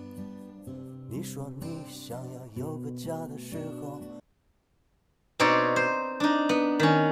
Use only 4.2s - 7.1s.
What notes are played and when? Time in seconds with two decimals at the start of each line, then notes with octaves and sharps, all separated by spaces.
5.40 B2 C4 D#4 C#5 D5
5.76 C5
6.20 D4 D#4
6.49 B3
6.80 D#3 C#4